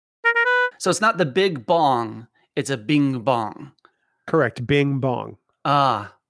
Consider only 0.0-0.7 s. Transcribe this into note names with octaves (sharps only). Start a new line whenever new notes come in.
A#4
A#4
B4